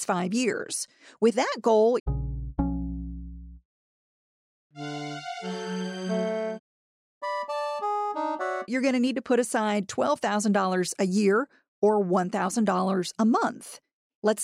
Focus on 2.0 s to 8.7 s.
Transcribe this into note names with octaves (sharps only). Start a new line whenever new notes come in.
A#1 C#3
B1 F3 C#4
D3 F5 F#5
F#3 A4 G6
A3
D5 B5
D5 A5
G#4
D4 D#4
F#4 C#5 D5 E5 F#5